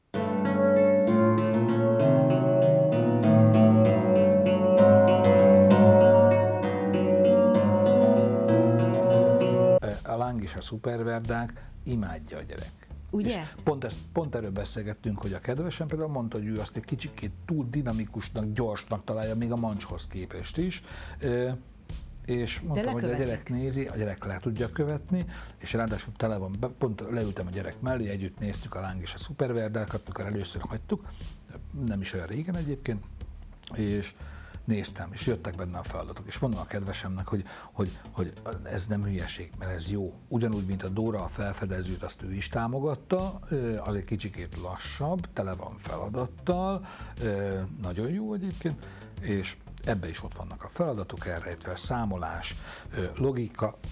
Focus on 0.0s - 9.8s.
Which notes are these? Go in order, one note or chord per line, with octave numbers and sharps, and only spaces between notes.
G2 A3
C#4
A4
A2 F4
A3
A#2
C#4
C3 D#3
F#3
D#3
A#2 B3
A2 D#3
A2 F#3
G2 F#3
A3
F#3
G#2 C4
F#3
G2
A3
G#2 F#3
A#3
F#4
G2 D#4
F#3
A#3
G#2 F#3
B3
A2
F#3
A#2 E4
F#3
C3
B2
A#2 B3
B2
B2 F#3